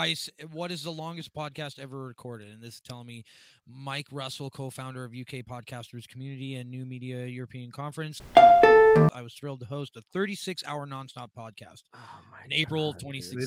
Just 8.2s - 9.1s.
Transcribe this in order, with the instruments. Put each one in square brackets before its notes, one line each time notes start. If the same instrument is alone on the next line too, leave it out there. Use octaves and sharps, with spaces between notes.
[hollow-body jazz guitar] F5
A4
D#2